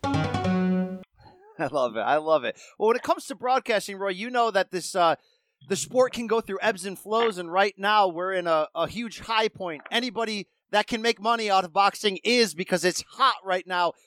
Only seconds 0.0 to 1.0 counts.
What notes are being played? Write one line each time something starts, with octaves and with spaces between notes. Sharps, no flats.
C#4
D#3
B3
F#4
F#3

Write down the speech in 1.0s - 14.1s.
I love it. I love it. Well, when it comes to broadcasting, Roy, you know that this uh, the sport can go through ebbs and flows, and right now we're in a, a huge high point. Anybody that can make money out of boxing is because it's hot right now.